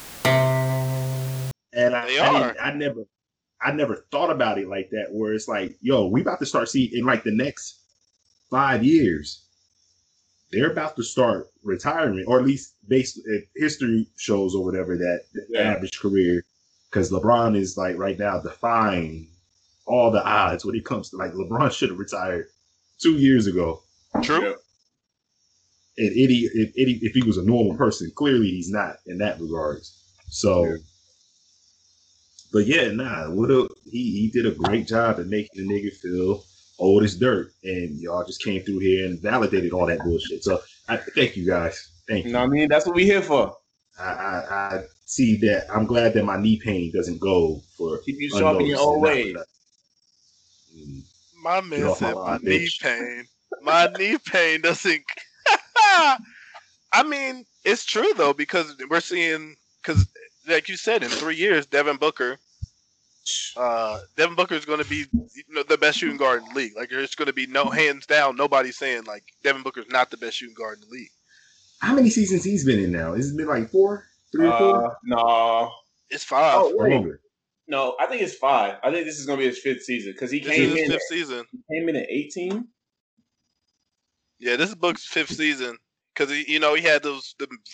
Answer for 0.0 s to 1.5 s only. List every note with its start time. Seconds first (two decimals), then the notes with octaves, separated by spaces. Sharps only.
0.25 C3